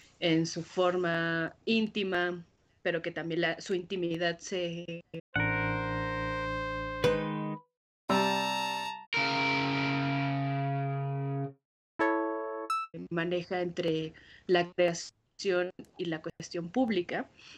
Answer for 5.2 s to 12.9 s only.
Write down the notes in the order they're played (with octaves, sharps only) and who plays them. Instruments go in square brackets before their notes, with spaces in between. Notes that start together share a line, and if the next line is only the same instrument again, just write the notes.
[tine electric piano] A1 D4 [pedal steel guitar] A#4 F#5 [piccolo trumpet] C5
[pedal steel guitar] D#3 G#3 D#4 [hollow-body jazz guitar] B4
[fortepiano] C3 G3 E6 [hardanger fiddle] A5 A#5
[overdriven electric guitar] C#3 A#4
[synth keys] E4 A4 C#5
E6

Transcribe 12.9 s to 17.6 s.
maneja entre la creación y la cuestión pública